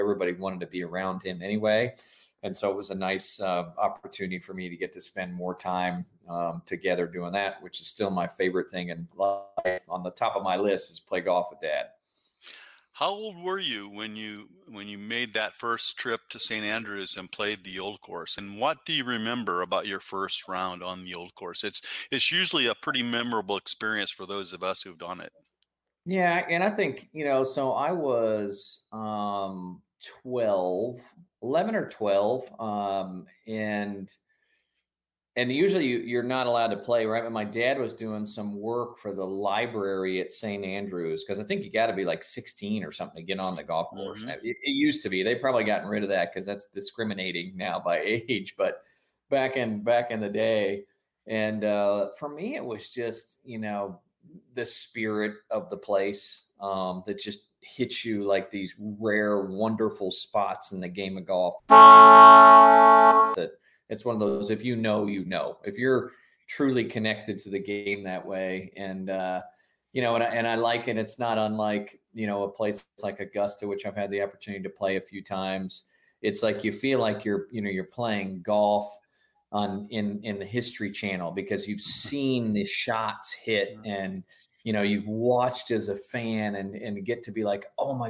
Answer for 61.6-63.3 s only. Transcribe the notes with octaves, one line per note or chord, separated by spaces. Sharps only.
A3 C#4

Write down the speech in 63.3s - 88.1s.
That it's one of those. If you know, you know. If you're truly connected to the game that way, and uh, you know, and I, and I like it. It's not unlike you know a place like Augusta, which I've had the opportunity to play a few times. It's like you feel like you're you know you're playing golf on in in the History Channel because you've seen the shots hit and you know you've watched as a fan and and get to be like oh my